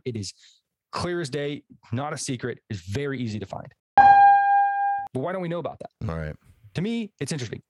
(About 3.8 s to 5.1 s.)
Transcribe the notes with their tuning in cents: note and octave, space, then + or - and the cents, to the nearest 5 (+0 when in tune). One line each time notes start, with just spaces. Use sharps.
G5 +40